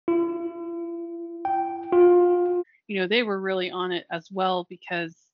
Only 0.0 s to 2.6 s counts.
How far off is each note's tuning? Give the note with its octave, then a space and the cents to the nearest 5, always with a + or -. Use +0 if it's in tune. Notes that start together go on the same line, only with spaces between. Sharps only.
E4 +45
G5 -10
F4 +20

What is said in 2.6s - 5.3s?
you know, they were really on it as well because,